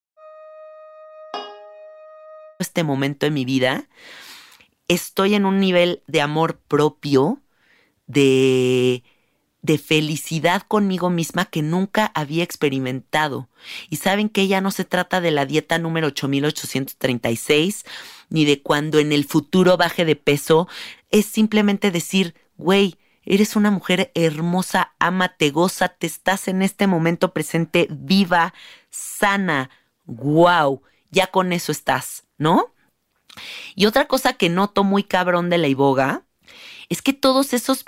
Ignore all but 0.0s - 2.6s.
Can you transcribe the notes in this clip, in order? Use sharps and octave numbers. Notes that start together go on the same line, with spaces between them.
D#5
G#4